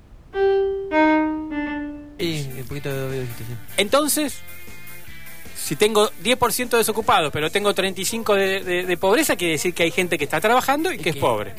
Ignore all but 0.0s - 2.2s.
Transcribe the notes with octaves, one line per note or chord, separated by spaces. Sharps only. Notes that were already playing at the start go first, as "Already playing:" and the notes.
G4
D#4
D4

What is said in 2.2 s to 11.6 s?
Sí, un poquito de. Entonces, si tengo 10% desocupados, pero tengo 35% de, de- de pobreza, quiere decir que hay gente que está trabajando y que, es pobre.